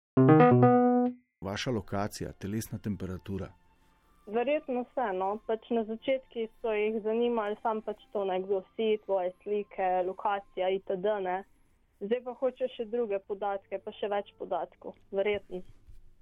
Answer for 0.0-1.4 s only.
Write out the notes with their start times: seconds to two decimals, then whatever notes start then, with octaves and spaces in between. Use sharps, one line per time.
0.17 C3
0.28 D#3
0.40 B3
0.51 B2
0.62 B3